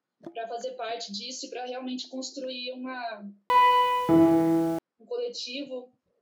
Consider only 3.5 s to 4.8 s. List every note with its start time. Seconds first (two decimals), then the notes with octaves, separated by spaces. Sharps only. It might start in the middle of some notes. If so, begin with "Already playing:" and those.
Already playing: B4
4.09 E3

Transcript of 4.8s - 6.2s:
um coletivo,